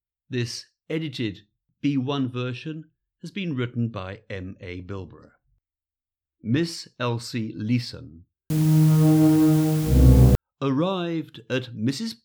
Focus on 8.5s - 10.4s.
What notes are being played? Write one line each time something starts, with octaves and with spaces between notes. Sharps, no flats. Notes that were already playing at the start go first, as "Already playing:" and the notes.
Already playing: D#3
C2 B2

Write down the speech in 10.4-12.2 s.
arrived at Mrs.